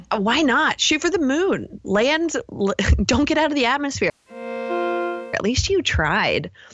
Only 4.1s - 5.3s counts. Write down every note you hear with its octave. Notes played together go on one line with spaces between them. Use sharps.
A#3 C5
F4